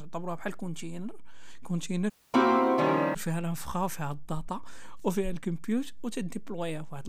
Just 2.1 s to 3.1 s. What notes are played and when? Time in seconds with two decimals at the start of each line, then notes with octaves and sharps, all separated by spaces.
2.34 A#3 C4 E4 F#4 G4 C5
2.78 D#3 F3 G3 C#4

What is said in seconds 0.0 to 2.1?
تعتبروها بحال container container